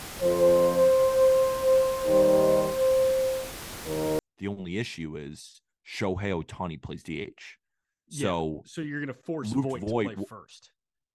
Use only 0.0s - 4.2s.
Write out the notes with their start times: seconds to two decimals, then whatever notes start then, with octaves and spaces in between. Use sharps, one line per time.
0.21 F2 F3 C5
2.04 D#2 D#3 G3
3.86 D#2 D#3 A#4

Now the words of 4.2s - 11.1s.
The only issue is Shohei Ohtani plays DH. So, yeah, so you're going to force Voit to play first.